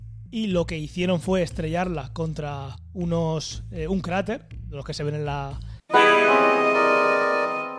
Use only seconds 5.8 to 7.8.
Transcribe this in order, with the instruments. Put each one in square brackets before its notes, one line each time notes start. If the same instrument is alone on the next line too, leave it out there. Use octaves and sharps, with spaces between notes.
[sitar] G3 E4 [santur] B3 G#4 F#5 [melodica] B4 [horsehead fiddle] D#5
[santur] C4 [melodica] C#4
[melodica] A#4 D5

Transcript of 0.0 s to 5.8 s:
y lo que hicieron fue estrellarla contra unos eh, un cráter, de los que se ven en la,